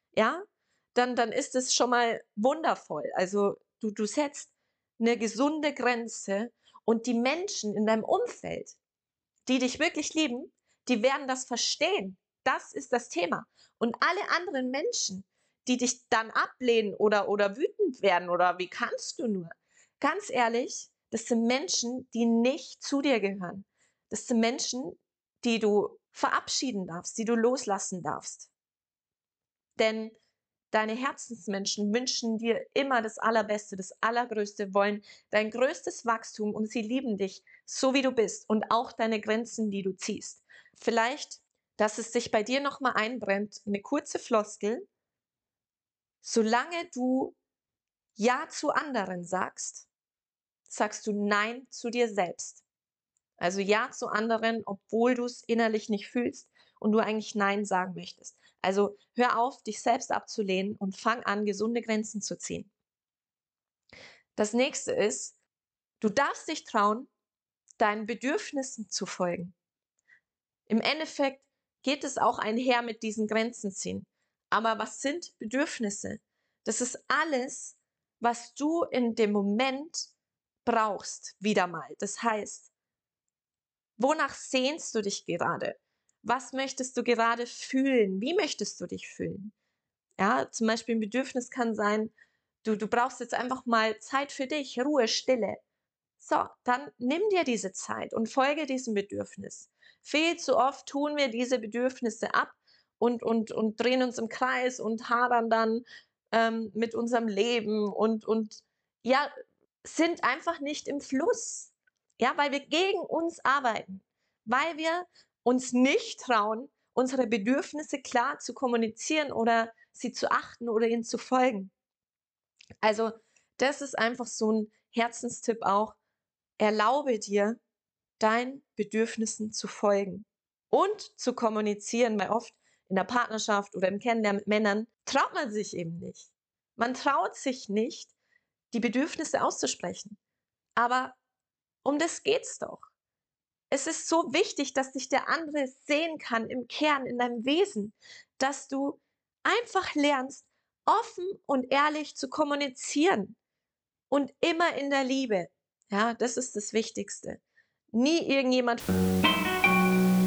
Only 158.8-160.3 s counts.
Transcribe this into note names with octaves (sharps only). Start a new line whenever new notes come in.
F#2
G#3 D#4 E4 E5 C6
F#4
B1 F#2 F#3 F#4 G5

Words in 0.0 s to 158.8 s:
Ja? Dann, dann ist es schon mal wundervoll. Also Du, du setzt eine gesunde Grenze und die Menschen in deinem Umfeld, die dich wirklich lieben, die werden das verstehen. Das ist das Thema. Und alle anderen Menschen, die dich dann ablehnen oder, oder wütend werden oder wie kannst du nur? Ganz ehrlich, das sind Menschen, die nicht zu dir gehören. Das sind Menschen, die du verabschieden darfst, die du loslassen darfst. Denn Deine Herzensmenschen wünschen dir immer das Allerbeste, das Allergrößte, wollen dein größtes Wachstum und sie lieben dich, so wie du bist und auch deine Grenzen, die du ziehst. Vielleicht, dass es sich bei dir nochmal einbrennt, eine kurze Floskel. Solange du Ja zu anderen sagst, sagst du Nein zu dir selbst. Also Ja zu anderen, obwohl du es innerlich nicht fühlst und du eigentlich Nein sagen möchtest. Also hör auf, dich selbst abzulehnen und fang an, gesunde Grenzen zu ziehen. Das nächste ist, du darfst dich trauen, deinen Bedürfnissen zu folgen. Im Endeffekt geht es auch einher mit diesen Grenzen ziehen. Aber was sind Bedürfnisse? Das ist alles, was du in dem Moment brauchst, wieder mal. Das heißt, wonach sehnst du dich gerade? was möchtest du gerade fühlen? Wie möchtest du dich fühlen? Ja, zum Beispiel ein Bedürfnis kann sein, du, du brauchst jetzt einfach mal Zeit für dich, Ruhe, Stille. So, dann nimm dir diese Zeit und folge diesem Bedürfnis. Viel zu oft tun wir diese Bedürfnisse ab und, und, und drehen uns im Kreis und hadern dann ähm, mit unserem Leben und, und ja, sind einfach nicht im Fluss. Ja, weil wir gegen uns arbeiten, weil wir uns nicht trauen, unsere Bedürfnisse klar zu kommunizieren oder sie zu achten oder ihnen zu folgen. Also das ist einfach so ein Herzenstipp auch. Erlaube dir, deinen Bedürfnissen zu folgen und zu kommunizieren, weil oft in der Partnerschaft oder im Kennenlernen mit Männern traut man sich eben nicht. Man traut sich nicht, die Bedürfnisse auszusprechen. Aber um das geht's doch. es ist so wichtig, dass dich der andere sehen kann im Kern, in deinem Wesen, dass du einfach lernst, offen und ehrlich zu kommunizieren und immer in der Liebe. Ja, das ist das Wichtigste. Nie irgendjemand